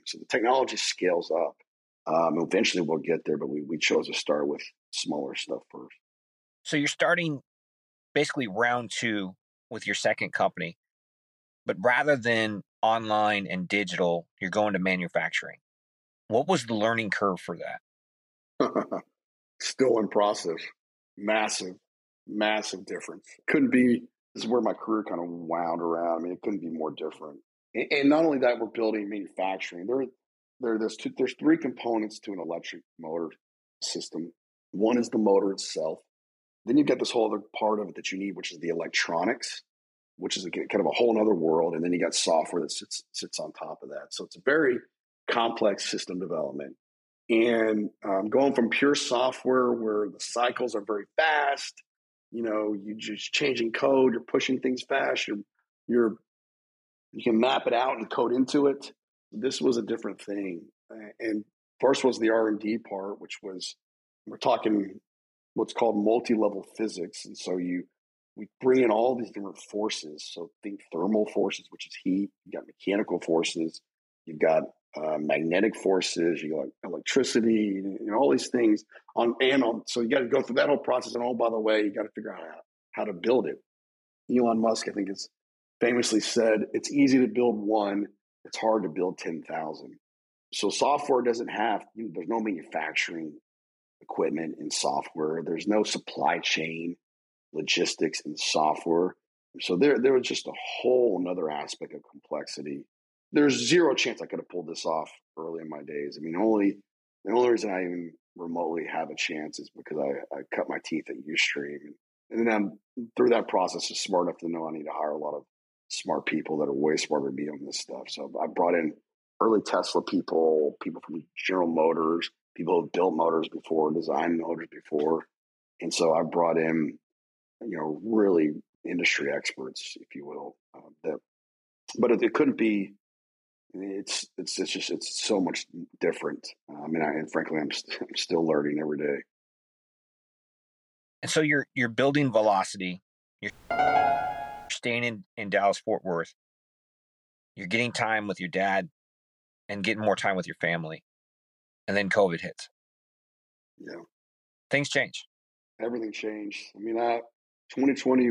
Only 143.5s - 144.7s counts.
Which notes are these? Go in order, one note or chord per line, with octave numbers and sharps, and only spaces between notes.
F5
F#5
F5
G#5